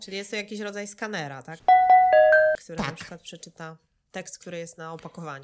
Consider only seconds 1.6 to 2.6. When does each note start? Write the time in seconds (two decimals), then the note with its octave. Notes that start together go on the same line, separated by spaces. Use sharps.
1.68 F#5
1.90 F#5
2.13 D#5
2.32 G6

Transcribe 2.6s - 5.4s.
Który Tak. na przykład przeczyta tekst, który jest na opakowaniu.